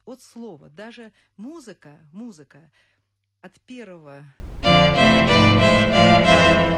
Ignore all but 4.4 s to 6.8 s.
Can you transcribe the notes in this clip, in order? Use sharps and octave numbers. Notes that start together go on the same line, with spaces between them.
F2 D3 F3 D5 F5
F2 C3 E3 A3 C5 E5
G#2 F3 A3 B4 D5
A2 G#3 C5 E5
A2 F3 G#3 D5 F5
F2 E3 G#3 C5 E5